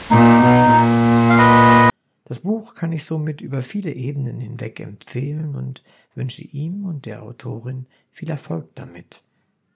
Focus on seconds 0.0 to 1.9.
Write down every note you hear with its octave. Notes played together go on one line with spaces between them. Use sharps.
A#2 D#4
B2
A#2
F5
B4 D#5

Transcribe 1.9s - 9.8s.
Das Buch kann ich somit über viele Ebenen hinweg empfehlen und wünsche ihm und der Autorin viel Erfolg damit.